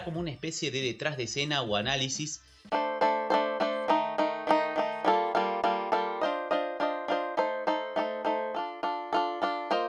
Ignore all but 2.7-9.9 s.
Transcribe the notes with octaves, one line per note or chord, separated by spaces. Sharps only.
A3 D4 A4 C5
A3 D4 A4 C5
A3 D4 A4 C5
A3 D4 A4 C5
D#3 A3 D#4
D#3 A3 D#4
D#3 A3 D#4
D#3 A3 D#4
G3 A#3 F4 A4
G3 A#3 F4 A4
G3 A#3 F4 A4
G3 A#3 F4 A4
D4 F4 C5 D#5
D4 F4 C5 D#5
D4 F4 C5 D#5
D4 F4 C5 D#5
A3 D#4 A4 C5
A3 D#4 A4 C5
A3 D#4 A4 C5
A3 D#4 A4 C5
D4 F4 A4
D4 F4 A4
D4 F4 A4
D4 F4 A4
A#3 F4 C5 D#5